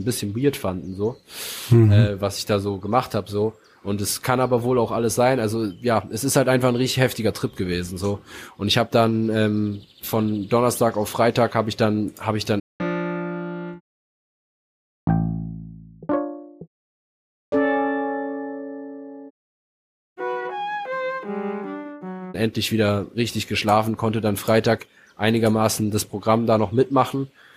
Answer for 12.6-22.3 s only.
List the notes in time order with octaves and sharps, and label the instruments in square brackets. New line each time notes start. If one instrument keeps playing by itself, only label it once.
[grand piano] F3 D4
[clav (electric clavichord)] A1 G5
D4 F4 C#5
[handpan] C#4 A4 D5
[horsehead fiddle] F#4 B4
G#5
C5
G3 G#3
D4
F#3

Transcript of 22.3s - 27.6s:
endlich wieder richtig geschlafen, konnte dann Freitag einigermaßen das Programm da noch mitmachen